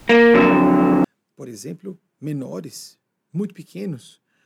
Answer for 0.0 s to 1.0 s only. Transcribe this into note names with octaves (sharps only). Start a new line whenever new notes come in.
A#3
F2 D3 F#3